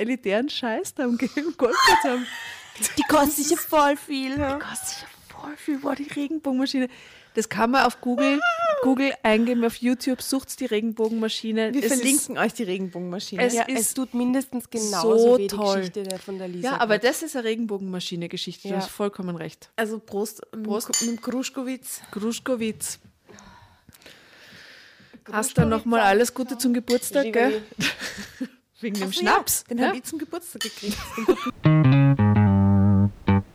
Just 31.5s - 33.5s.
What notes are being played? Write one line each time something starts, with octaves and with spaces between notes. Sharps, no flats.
D#3
C3
C#3
G#2
G#2
G2
G2